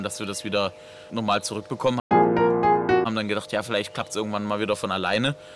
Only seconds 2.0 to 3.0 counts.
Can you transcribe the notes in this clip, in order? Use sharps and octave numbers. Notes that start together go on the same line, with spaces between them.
C2 A#2 F3 G#4
A#4
G#4
F#4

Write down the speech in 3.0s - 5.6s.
Haben dann gedacht, ja, vielleicht klappt es irgendwann mal wieder von alleine.